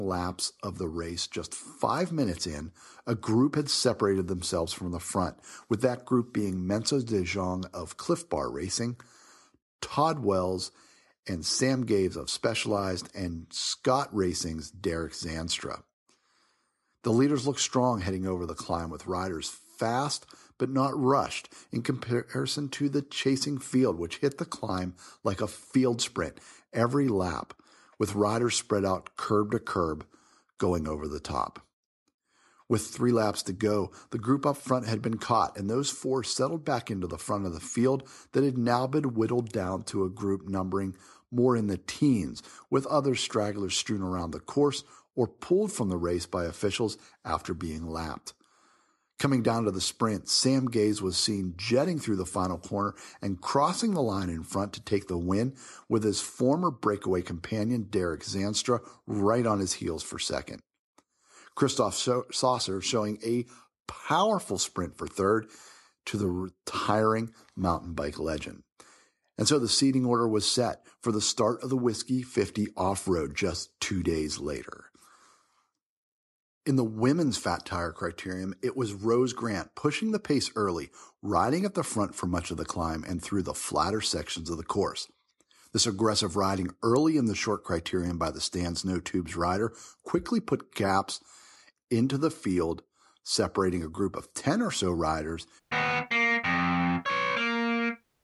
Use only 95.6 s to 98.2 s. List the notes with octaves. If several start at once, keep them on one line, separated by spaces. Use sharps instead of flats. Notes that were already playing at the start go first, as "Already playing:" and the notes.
D#2 B3
A#3
F2
B4 C#5
A#3